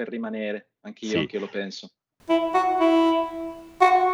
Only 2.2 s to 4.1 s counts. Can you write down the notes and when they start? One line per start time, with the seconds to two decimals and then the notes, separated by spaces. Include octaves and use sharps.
2.29 E4
2.54 F#4
2.80 E4
3.81 F#4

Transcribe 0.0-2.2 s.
per rimanere, anche io, sì. lo penso.